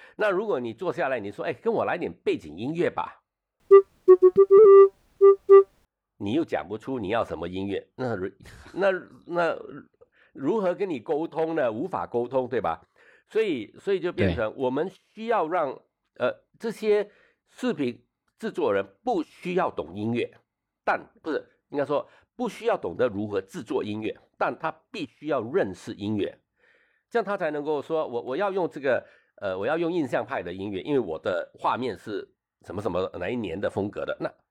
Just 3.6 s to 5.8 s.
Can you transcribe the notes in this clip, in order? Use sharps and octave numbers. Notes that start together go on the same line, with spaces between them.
G4
F#4
F#4
G4
G4
A4
G4
G4
G4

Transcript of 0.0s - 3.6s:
那如果你坐下来，你说，哎，跟我来点背景音乐吧，